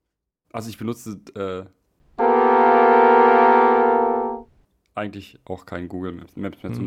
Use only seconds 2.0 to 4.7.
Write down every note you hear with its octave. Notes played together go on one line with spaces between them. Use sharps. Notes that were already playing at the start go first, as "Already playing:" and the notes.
A#3 B3 F4 G4 A4 A#4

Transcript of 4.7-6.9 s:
eigentlich auch kein Google Maps mehr zum mhm.